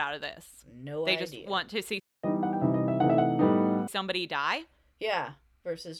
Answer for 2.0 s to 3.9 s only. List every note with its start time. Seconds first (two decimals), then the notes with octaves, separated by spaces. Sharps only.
2.23 E3 G3 B3 D#4 D#5
2.43 F#5
2.53 G5
2.61 C3 E3 G3 D#4 E5
2.74 D#5
2.88 E5
3.00 C3 E3 A3 D#4 F#5
3.10 E5
3.18 F#5
3.39 A2 G3 B3 D#4